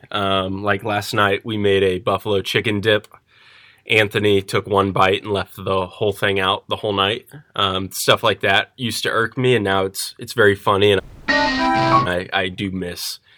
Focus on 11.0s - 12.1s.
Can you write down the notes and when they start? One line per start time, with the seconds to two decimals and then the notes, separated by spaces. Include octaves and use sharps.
11.29 C#4 D4 D#5 A#6
11.46 B3 C4
11.58 E4 G5
11.76 A2 C3
11.92 C#6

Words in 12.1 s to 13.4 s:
I I do miss